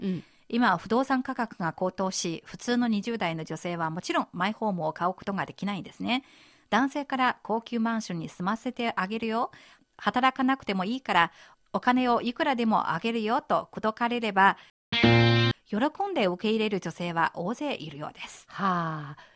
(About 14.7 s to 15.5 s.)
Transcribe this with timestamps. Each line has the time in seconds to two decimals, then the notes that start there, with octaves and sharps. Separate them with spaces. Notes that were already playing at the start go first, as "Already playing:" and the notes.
14.93 A#3
15.03 A#2 C4